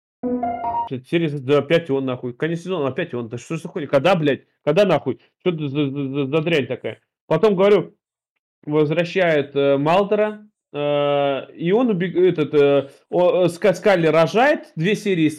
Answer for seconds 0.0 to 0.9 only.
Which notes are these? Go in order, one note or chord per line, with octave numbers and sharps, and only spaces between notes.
B3
F5
A#5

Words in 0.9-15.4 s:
серия за опять он, нахуй. Конец сезона, опять он. Да что за хуйня? Когда, блядь? Когда, нахуй? Что это за, за, за дрянь такая? Потом, говорю, возвращает э, Малдера, э, и он убегает, этот, э, э, Скалли рожает две серии с